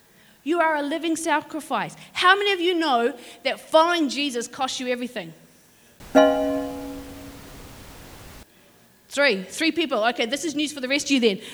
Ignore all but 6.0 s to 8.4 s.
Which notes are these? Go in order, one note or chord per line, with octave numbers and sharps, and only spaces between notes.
C#4 B4 D#5 F5 G#5 C6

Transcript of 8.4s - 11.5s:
Three. Three people. Okay, this is news for the rest of you then.